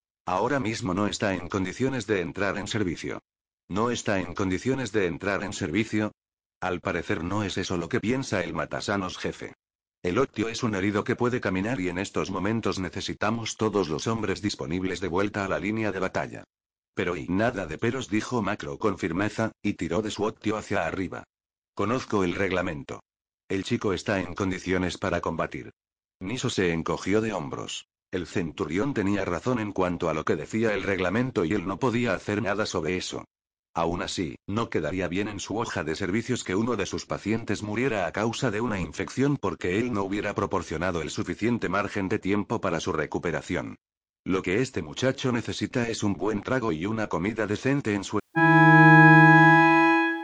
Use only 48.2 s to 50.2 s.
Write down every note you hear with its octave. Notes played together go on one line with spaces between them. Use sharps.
D#3 E4 G#5